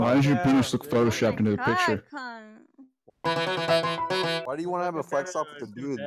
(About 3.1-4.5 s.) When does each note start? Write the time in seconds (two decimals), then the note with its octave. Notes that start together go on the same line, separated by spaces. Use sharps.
3.24 E3 B5
3.36 E3
3.46 F#3
3.57 E3
3.68 E3 E5
3.83 E3 C6
3.98 B5
4.10 F#3
4.23 E3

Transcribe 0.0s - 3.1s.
Why does your penis look photoshopped into the picture? Cunt.